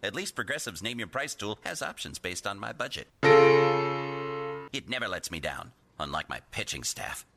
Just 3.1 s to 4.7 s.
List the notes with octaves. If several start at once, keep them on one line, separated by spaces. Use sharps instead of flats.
C#3 F4 A4 A#6 D7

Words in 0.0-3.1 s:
At least Progressive's Name Your Price tool has options based on my budget.